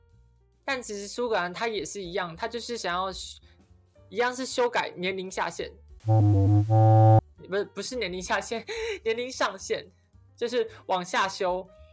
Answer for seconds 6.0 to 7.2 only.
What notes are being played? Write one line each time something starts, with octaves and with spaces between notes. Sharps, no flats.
A2
G#2
G2
G#2
A2